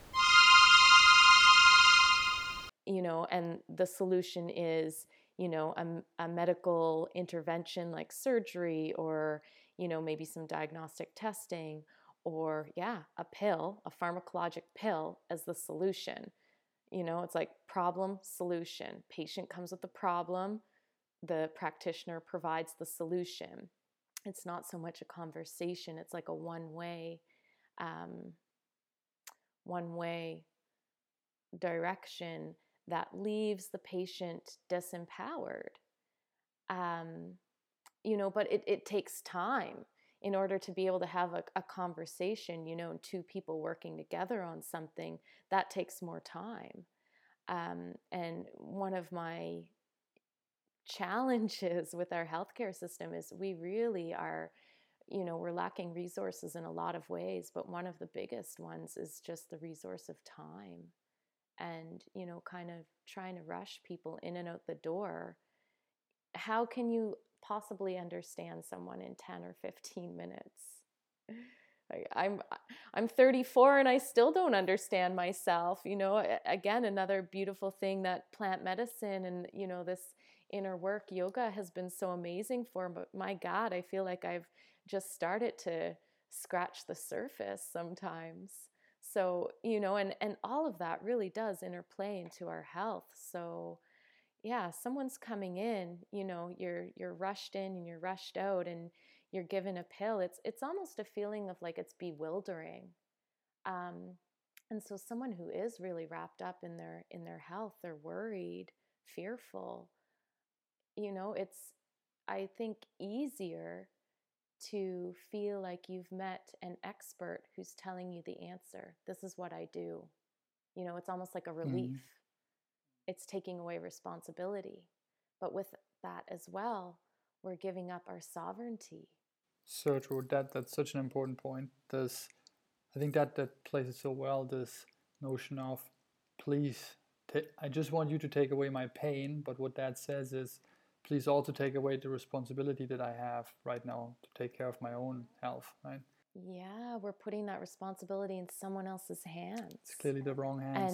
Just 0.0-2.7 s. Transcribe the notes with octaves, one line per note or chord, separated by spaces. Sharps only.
C6 D#6 F6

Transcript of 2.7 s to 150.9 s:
you know, and the solution is, you know, a, a medical intervention like surgery or, you know, maybe some diagnostic testing or yeah, a pill, a pharmacologic pill as the solution. You know, it's like problem, solution. Patient comes with the problem, the practitioner provides the solution. It's not so much a conversation, it's like a one way, um, one way direction that leaves the patient disempowered. Um, you know, but it, it takes time in order to be able to have a, a conversation, you know, two people working together on something, that takes more time. Um, and one of my challenges with our healthcare system is we really are you know we're lacking resources in a lot of ways but one of the biggest ones is just the resource of time and you know kind of trying to rush people in and out the door how can you possibly understand someone in 10 or 15 minutes. I'm I'm 34 and I still don't understand myself. You know, again, another beautiful thing that plant medicine and you know this inner work yoga has been so amazing for. But my God, I feel like I've just started to scratch the surface sometimes. So you know, and and all of that really does interplay into our health. So yeah, someone's coming in, you know, you're you're rushed in and you're rushed out and you're given a pill. It's it's almost a feeling of like it's bewildering. Um, and so someone who is really wrapped up in their in their health, they're worried, fearful. You know, it's I think easier to feel like you've met an expert who's telling you the answer. This is what I do. You know, it's almost like a mm-hmm. relief. Mm it's taking away responsibility. But with that as well, we're giving up our sovereignty. So true. That that's such an important point. This, I think that that plays it so well. This notion of, please, ta- I just want you to take away my pain. But what that says is, please also take away the responsibility that I have right now to take care of my own health. Right. Yeah, we're putting that responsibility in someone else's hands. It's clearly the wrong hands.